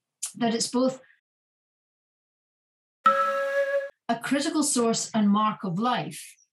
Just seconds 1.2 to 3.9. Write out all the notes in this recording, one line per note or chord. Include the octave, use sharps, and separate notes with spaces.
C#5 E6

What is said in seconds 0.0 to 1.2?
that it's both